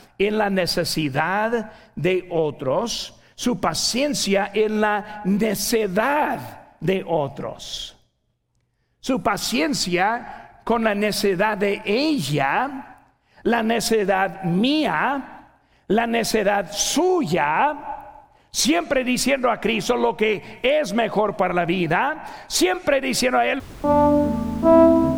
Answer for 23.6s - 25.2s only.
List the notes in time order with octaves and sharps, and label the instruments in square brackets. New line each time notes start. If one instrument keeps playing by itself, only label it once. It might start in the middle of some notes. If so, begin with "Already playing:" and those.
[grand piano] E2 [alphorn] D4
[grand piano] A3
[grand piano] C4 [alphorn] E4
[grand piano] D3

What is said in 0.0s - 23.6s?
en la necesidad de otros, su paciencia en la necedad de otros su paciencia con la necedad de ella, la necedad mía, la necedad suya, siempre diciendo a Cristo lo que es mejor para la vida, siempre diciendo a Él